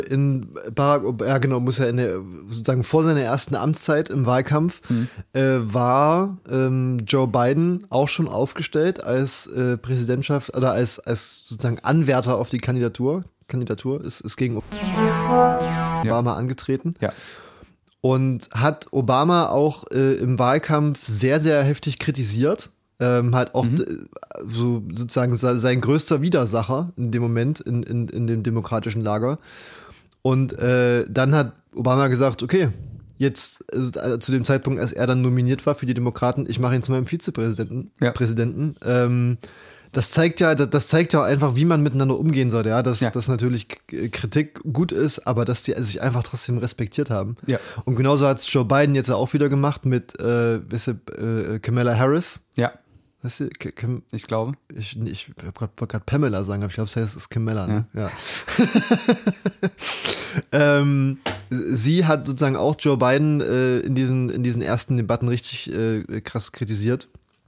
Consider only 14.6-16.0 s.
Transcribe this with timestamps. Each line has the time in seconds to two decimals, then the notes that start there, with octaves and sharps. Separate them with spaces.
14.72 G#3
14.82 F#3
14.93 E3 A3
15.27 B3
15.60 E3